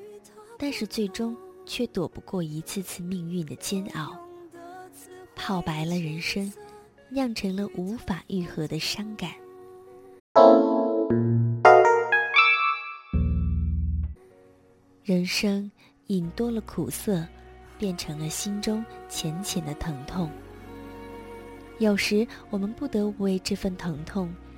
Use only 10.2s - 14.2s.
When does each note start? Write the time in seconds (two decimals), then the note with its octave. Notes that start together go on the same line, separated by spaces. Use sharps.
10.36 A#3 C4 C#4 E4 A4
11.10 A#2
11.65 F#4 A4 B4 D#5 F5
11.85 A#4
12.12 G#5
12.34 C#6 D6 E6
13.14 A#1 D#2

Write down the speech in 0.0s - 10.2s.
但是最终却躲不过一次次命运的煎熬，泡白了人生，酿成了无法愈合的伤感。